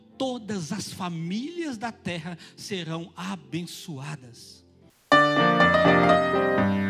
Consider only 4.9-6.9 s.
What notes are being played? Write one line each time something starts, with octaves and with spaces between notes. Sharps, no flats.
D3 D5
F3 A#3 D4
F2 D5
D#5
C3 F3 A#3 D4 D5
F5
C3 D#5
G3 C4
G2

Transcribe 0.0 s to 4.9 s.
todas as famílias da terra serão abençoadas.